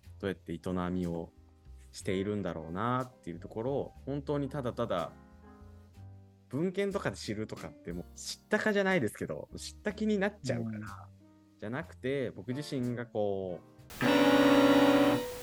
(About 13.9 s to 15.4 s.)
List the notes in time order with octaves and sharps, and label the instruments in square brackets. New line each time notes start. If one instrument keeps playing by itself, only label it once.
[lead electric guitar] B2 D4 [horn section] C#4 [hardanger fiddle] B4 A#5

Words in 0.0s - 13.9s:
どうやって営みをしているんだろうなっていうところを本当にただただ文献とかで知るとかってもう知ったかじゃないですけど知った気になっちゃうから、じゃなくて僕自身がこう